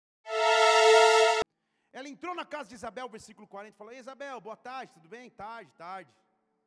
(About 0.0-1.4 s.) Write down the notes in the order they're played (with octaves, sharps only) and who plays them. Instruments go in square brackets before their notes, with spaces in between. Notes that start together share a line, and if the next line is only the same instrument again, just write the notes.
[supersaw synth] A4 E5 F5 A#5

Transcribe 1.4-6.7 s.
Ela entrou na casa de Isabel, versículo 40, e falou: Isabel, boa tarde, tudo bem? Tarde, tarde.